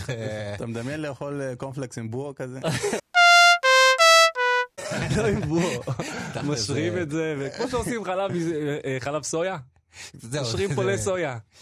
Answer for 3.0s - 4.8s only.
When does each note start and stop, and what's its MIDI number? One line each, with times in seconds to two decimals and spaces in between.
3.16 3.53 77
3.64 3.93 72
3.99 4.26 76
4.36 4.61 71